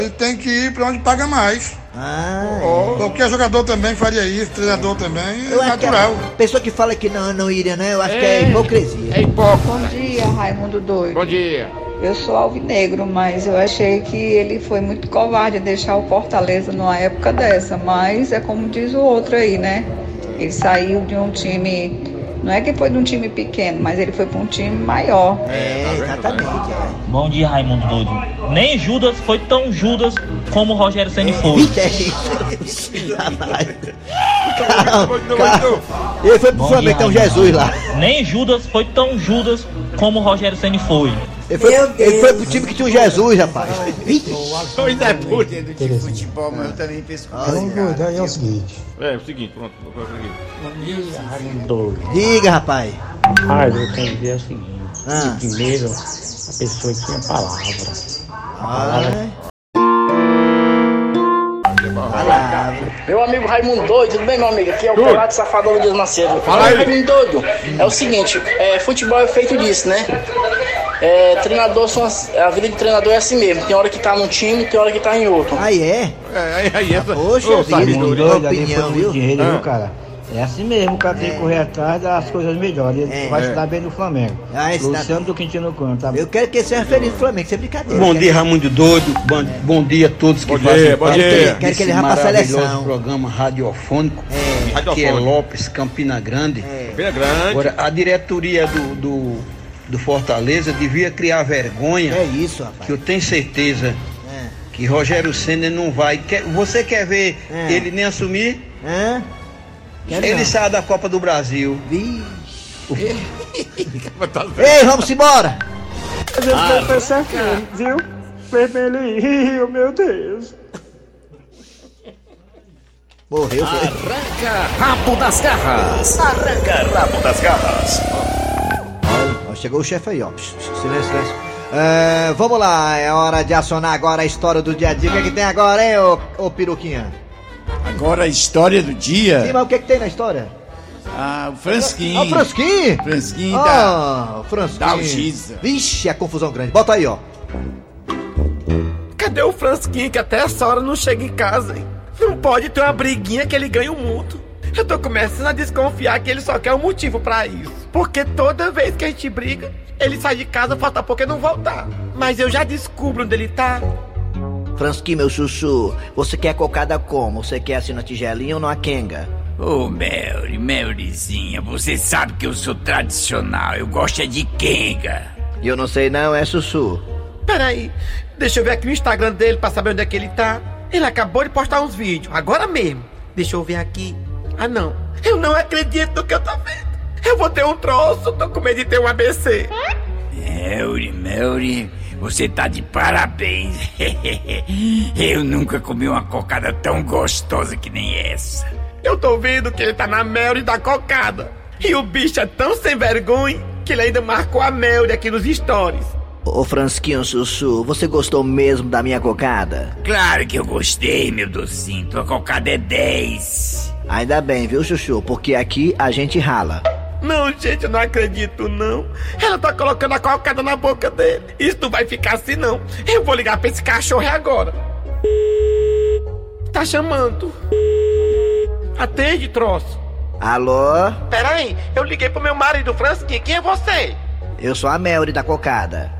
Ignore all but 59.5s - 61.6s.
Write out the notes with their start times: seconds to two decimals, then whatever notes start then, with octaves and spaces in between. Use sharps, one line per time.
59.75 A#3 F4 A5
60.09 E3 A#3 D5
61.14 F4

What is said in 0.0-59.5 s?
Ele tem que ir pra onde paga mais. Ah, Qualquer jogador também faria isso, treinador também, é eu acho que natural. a pessoa que fala que não, não iria, né? Eu acho que é hipocrisia. hipócrita. Bom dia, Raimundo Doido. Bom dia. Eu sou alvinegro, mas eu achei que ele foi muito covarde deixar o Fortaleza numa época dessa. Mas é como diz o outro aí, né? Ele saiu de um time. Não é que foi de um time pequeno, mas ele foi para um time maior. É, exatamente. É. Bom dia, Raimundo Doido. Nem Judas foi tão Judas como o Rogério Ceni foi. Que é isso? Ele foi pro Flamengo, Raimundo. Jesus lá. Nem Judas foi tão Judas como o Rogério Ceni foi. Ele foi, ele foi pro time que tinha um Jesus, rapaz. Pois é, pô. Entendo de futebol, mas eu também penso com Então, é o seguinte. É, o seguinte, pronto. vou colocar aqui. Diga, rapaz. Ah, eu quero dizer o seguinte. Ah. Primeiro, a pessoa tinha palavra. Ah,